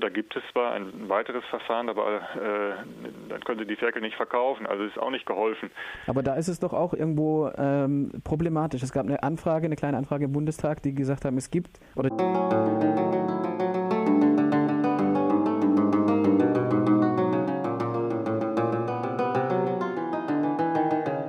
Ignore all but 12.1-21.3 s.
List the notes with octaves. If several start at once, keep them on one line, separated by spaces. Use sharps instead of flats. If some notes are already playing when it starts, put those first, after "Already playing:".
Already playing: A2 C4
F#3
C#4
A2
D#3
D#3
F#3
F#3
E4
F3
F#3
F#3
A3
G2
D3
D3
D3
D3
B3
G2
C#4
G#2
A3
G2
G#2
G#2
A#3
G2
B2
B2
G#2
G#2
F#4
F#3
C#3
C#3
A#2
A#2
A#3
A2
A2
A2
A#2
A#2
B3
C3
B3
C3
F#3
F#3
F4
E3
D#4
D3
E3
E3
D#3
D#3
C#3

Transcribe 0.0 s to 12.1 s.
Da gibt es zwar ein weiteres Verfahren, aber äh, dann können sie die Ferkel nicht verkaufen. Also ist auch nicht geholfen. Aber da ist es doch auch irgendwo ähm, problematisch. Es gab eine Anfrage, eine kleine Anfrage im Bundestag, die gesagt haben, es gibt oder